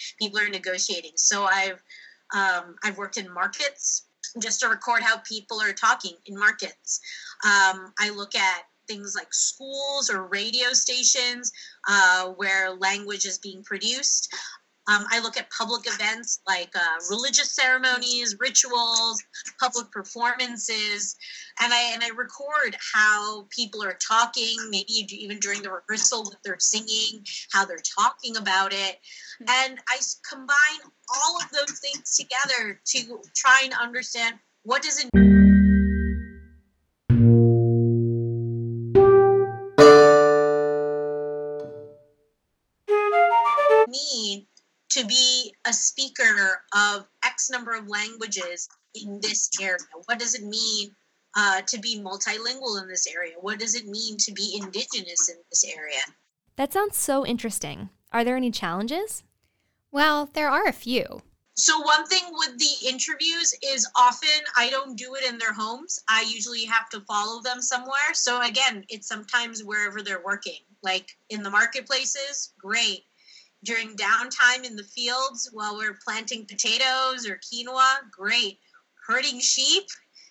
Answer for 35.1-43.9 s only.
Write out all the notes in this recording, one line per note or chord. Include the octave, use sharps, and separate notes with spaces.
D2 G3 A#3 G6 A#6 B6
A#2
G4
D3 D5
G#4
F5
A#5
D6
D5
A4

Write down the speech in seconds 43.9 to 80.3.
mean to be a speaker of X number of languages in this area. What does it mean uh, to be multilingual in this area? What does it mean to be indigenous in this area? That sounds so interesting. Are there any challenges? Well, there are a few. So, one thing with the interviews is often I don't do it in their homes. I usually have to follow them somewhere. So, again, it's sometimes wherever they're working, like in the marketplaces, great. During downtime in the fields while we're planting potatoes or quinoa, great. Herding sheep,